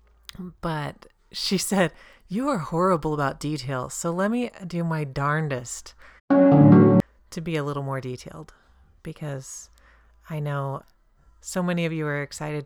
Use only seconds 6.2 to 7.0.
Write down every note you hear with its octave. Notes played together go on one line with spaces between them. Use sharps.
F#3 C#4
D3
A2
F#3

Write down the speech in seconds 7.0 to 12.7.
to be a little more detailed because I know so many of you are excited